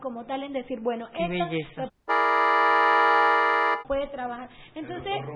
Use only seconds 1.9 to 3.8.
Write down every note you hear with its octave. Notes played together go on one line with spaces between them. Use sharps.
E4 G#4 A#4 D5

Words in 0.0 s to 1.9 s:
como tal en decir, bueno, esto se